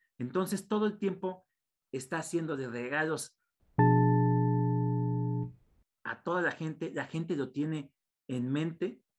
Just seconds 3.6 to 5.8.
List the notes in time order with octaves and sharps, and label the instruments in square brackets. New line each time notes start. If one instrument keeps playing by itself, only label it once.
[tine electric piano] B2 F3 D4 G#4 A5 A6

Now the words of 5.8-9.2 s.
a toda la gente, la gente lo tiene en mente,